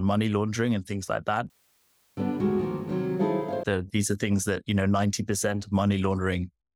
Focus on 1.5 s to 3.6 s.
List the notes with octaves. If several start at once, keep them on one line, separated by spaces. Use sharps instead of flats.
D3 G3 B3 D4
D2 D#3 G#3 F#4
D#3 F3 A#3
C3 D#3 F3 F#3
D#4 E4 G#4 A4 C5 F5
C5 C#5 F5